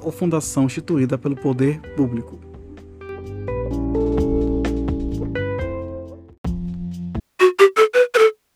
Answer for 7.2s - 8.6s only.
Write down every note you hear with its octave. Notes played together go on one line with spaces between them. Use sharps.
F#4
G4
A4
B4
B4
A4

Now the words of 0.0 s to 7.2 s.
ou fundação instituída pelo poder público.